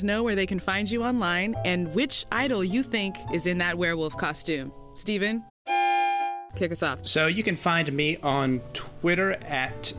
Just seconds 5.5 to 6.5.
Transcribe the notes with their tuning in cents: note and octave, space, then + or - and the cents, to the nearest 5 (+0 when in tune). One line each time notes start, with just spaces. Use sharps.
F4 +5 G5 +40